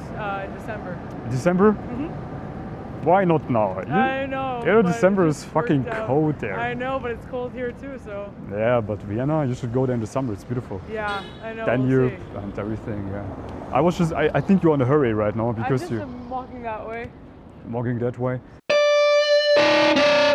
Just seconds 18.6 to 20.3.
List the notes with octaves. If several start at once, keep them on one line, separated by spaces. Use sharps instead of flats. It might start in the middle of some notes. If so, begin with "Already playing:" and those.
D5
D#4 D5
C#4 D5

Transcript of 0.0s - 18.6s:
uh, in December. December? Mhm. Why not now? You- I know. you know, December is fucking cold there. I know, but it's cold here too. So Yeah, but Vienna, you should go there in the summer. It's beautiful. yeah, I know. Danube we'll and everything. Yeah. I was just. I, I think you're in a hurry right now I because just you're am walking that way. walking that way.